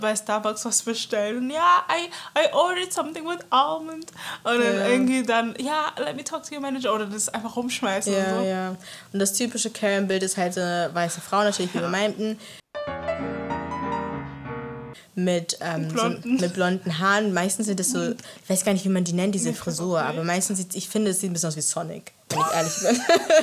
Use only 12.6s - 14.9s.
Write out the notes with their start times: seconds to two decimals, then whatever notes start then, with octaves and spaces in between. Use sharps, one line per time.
12.75 D5
12.87 E2 C#5
13.03 D5
13.08 E5
13.19 C#3 G3 A#3
13.50 E2 A#5
13.71 B5
13.82 C#3 G3 A#3
13.92 A#5
14.13 C#2
14.45 B2 A#3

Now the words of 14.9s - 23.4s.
mit, ähm, blonden. So, mit blonden Haaren. Meistens sind das so, ich weiß gar nicht, wie man die nennt, diese Frisur, aber meistens sieht, ich finde, es sieht ein bisschen aus wie Sonic, wenn ich ehrlich bin.